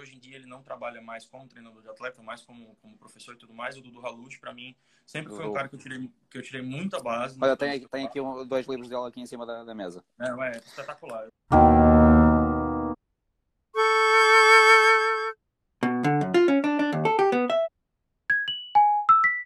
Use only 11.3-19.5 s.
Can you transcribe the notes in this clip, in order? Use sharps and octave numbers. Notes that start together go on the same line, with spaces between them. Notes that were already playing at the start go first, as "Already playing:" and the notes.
D#2 B2 D#3 A#3
A4 C#6 G6
B2
D3
F#2
F4
C#4
D4
D4
D#2
A4
G4
B3
E5
G#6
F#7
G#5
E6
B6